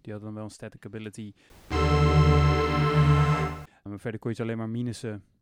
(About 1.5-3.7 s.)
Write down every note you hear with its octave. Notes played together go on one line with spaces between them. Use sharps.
D#2 D3 C6 E6